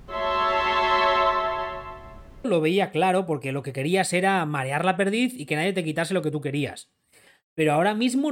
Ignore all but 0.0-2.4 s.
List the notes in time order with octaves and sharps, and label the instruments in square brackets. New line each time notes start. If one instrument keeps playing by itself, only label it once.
[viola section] F#4 C#5 E5 A5 C6